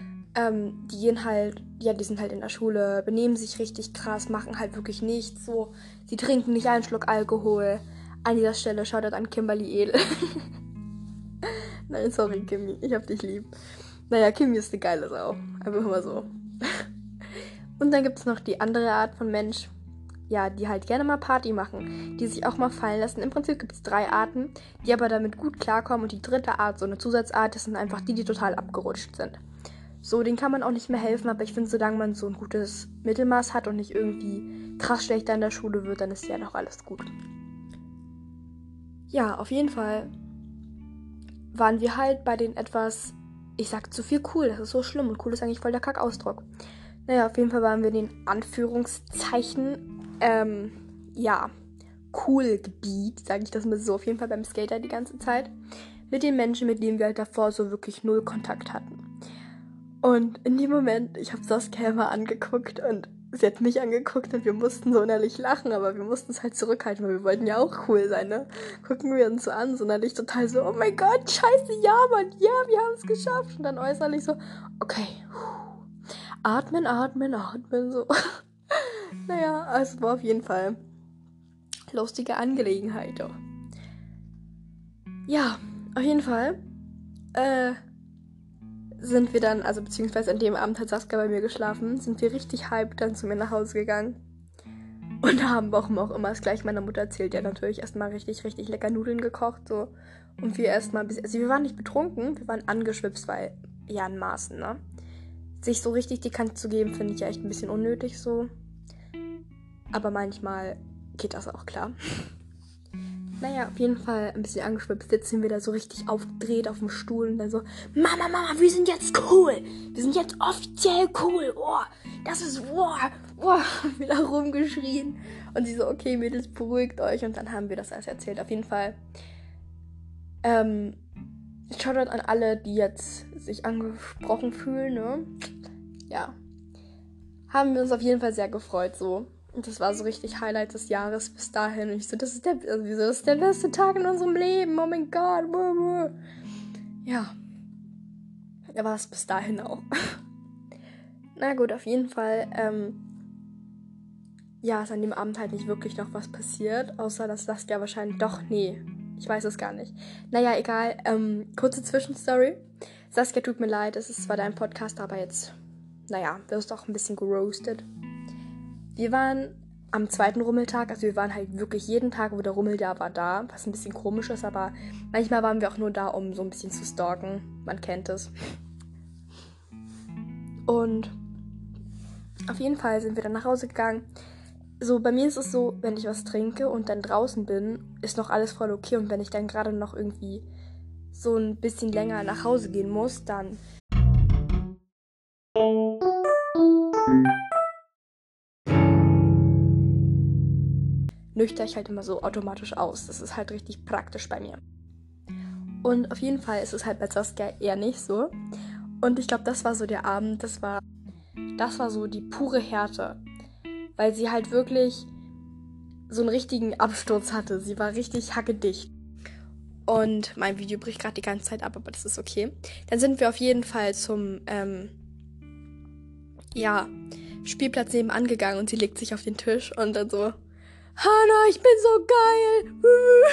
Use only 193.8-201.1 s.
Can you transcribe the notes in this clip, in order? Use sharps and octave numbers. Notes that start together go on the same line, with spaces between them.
B1
F#1
D3
F#3
A3
F#4
D5
E4
A4
C3
G5
E5
C#2 G2 E3 C#4 A4